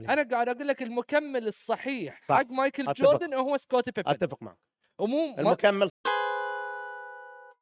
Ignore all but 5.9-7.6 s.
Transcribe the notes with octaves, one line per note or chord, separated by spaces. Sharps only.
G#4 B4 C5